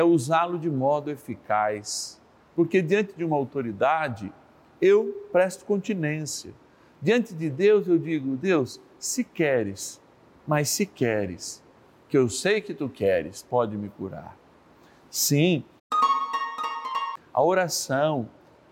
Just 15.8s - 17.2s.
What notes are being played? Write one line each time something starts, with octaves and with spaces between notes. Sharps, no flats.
D#6
A#5 C#6
A#5 C#6
D#6
A#5 C#6
C6
A#5 C#6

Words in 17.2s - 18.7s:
a oração,